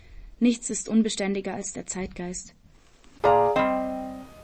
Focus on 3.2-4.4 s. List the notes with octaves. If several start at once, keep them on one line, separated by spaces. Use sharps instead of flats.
A#2 G#4 D5 F5 A#5
G3 C4 D#5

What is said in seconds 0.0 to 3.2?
Nichts ist unbeständiger als der Zeitgeist.